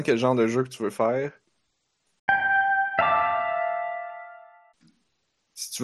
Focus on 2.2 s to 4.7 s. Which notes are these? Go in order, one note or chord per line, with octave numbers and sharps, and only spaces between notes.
G5
E5 F5 A5 D6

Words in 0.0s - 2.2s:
de quel genre de jeu que tu veux faire.